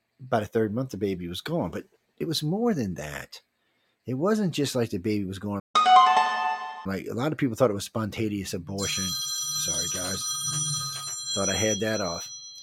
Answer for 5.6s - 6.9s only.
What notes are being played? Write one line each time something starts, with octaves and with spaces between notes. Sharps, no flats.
D#6
F#5
C6
A5
A5